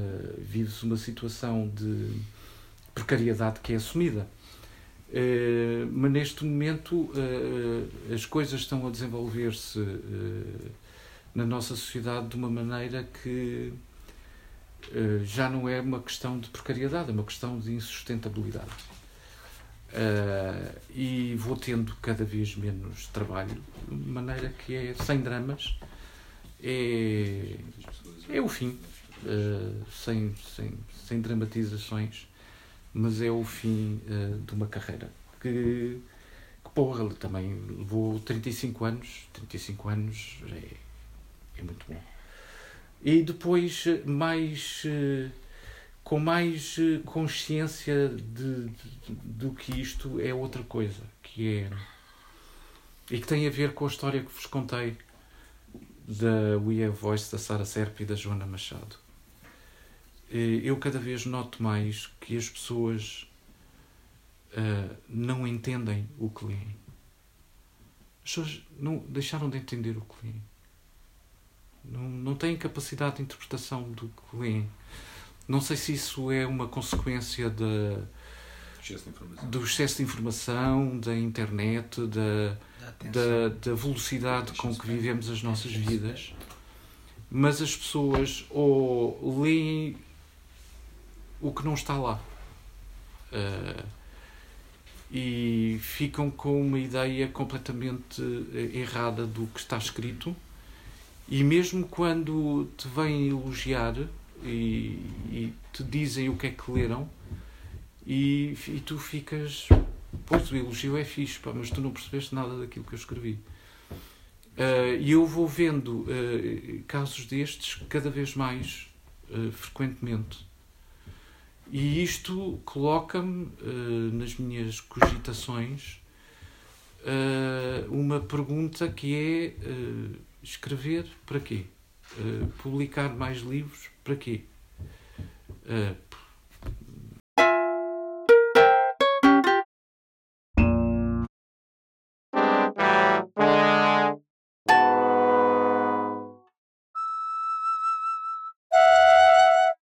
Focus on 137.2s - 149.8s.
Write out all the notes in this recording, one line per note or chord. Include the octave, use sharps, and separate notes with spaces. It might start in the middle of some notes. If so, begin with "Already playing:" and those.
F4 E5 G#5
A#4
A#4 C5 E5 G5
C#5
C#4 G4
F4 G4
A#1 F2 A#2 D#7 E7
G3 G#3 B3 C4 D4 G4
A2 E3 F#3 G3
D3 G#3
G#2 B3 F#4 B4 A5
E6
E5 F#5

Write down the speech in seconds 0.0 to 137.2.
vives uma situação de precariedade que é assumida. mas neste momento as coisas estão a desenvolver-se na nossa sociedade de uma maneira que uh, já não é uma questão de precariedade, é uma questão de insustentabilidade. Uh, e vou tendo cada vez menos trabalho, de maneira que é sem dramas, é, é o fim, uh, sem, sem, sem dramatizações, mas é o fim de uma carreira que, que porra, também levou 35 anos, 35 anos é é muito bom. E depois, mais, eh, com mais eh, consciência de, de, do que isto é outra coisa, que é. e que tem a ver com a história que vos contei da We Have Voice, da Sara Serp e da Joana Machado. Eh, eu cada vez noto mais que as pessoas uh, não entendem o que leem. As pessoas não deixaram de entender o que leem. Não, não têm capacidade de interpretação do que leem. Não sei se isso é uma consequência de, do excesso de informação, da internet, da, da, da velocidade com que vivemos as nossas vidas. Mas as pessoas ou leem o que não está lá. Uh, e ficam com uma ideia completamente eh, errada do que está escrito e mesmo quando te vêm elogiar e, e te dizem o que é que leram, e, e tu ficas. Pois o elogio é fixe, pá, mas tu não percebeste nada daquilo que eu escrevi. Uh, e eu vou vendo uh, casos destes cada vez mais uh, frequentemente. E isto coloca-me nas minhas cogitações uma pergunta que é Escrever para quê? Uh, publicar mais livros para quê? Uh,